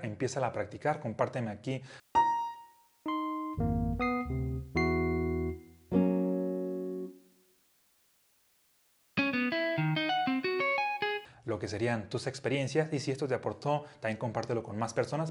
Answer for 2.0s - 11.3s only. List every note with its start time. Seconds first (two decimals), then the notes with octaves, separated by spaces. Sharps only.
2.15 A#5
3.06 D#4 C6
3.57 G#1 F2 A#3
3.99 B3 D#6 C7
4.25 D2 C3
4.75 E2 E4 F#4 C7
5.91 F#3 A#3 C#4
9.19 C#4
9.33 B3
9.52 E4
9.78 D#3
9.96 D#4
10.09 F#5
10.27 C4
10.44 F#4
10.60 C#5
10.78 G#5
11.02 G#4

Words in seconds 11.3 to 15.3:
lo que serían tus experiencias y si esto te aportó, también compártelo con más personas